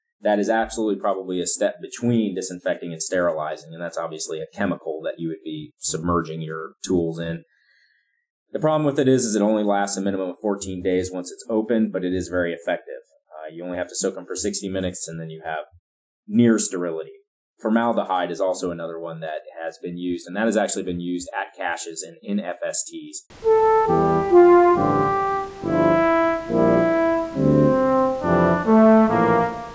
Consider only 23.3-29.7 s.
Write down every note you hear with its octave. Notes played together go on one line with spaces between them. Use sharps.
A4
E2 E3 G3 G4
F4
A1 G2 D3 F3 G4
G1 G2 F3 E4
A#1 A#2 G3 E4
D2 D3 G3 C4
F2 C3 E3 G3 D4
A3
A#1 A2 E3 A#3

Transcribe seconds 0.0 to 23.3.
that is absolutely probably a step between disinfecting and sterilizing. And that's obviously a chemical that you would be submerging your tools in. The problem with it is, is it only lasts a minimum of 14 days once it's open, but it is very effective. Uh, you only have to soak them for 60 minutes and then you have near sterility. Formaldehyde is also another one that has been used, and that has actually been used at CSHs and in FSTs.